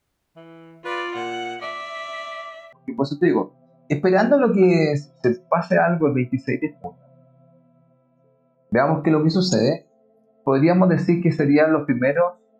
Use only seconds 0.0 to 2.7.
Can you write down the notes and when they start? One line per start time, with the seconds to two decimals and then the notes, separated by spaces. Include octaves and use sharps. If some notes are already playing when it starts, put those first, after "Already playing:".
0.36 E3
0.85 F4 B4 D5
1.15 A#2 F#5
1.62 D5 E5